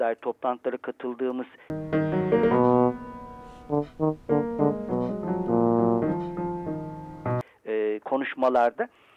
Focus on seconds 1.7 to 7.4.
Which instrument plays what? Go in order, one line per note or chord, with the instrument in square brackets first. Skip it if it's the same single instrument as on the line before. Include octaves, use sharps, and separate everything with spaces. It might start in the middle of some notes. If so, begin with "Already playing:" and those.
Already playing: [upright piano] D#3
D#3
F#3
A#3
A#3
[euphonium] B2 [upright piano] B3
[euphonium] D3
D#3
[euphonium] D3 [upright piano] A#3
[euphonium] D3 [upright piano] G#3
[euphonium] B2 [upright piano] F#3
[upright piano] G#3
F3
F#3
[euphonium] A#2 [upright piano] F3
[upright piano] F#3
D#3
F3
F3
D#3
B2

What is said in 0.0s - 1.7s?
dair toplantılara katıldığımız